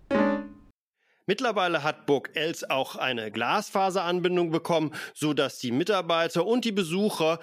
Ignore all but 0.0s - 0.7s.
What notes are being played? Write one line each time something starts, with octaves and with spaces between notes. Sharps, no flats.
G#3 C#4 D4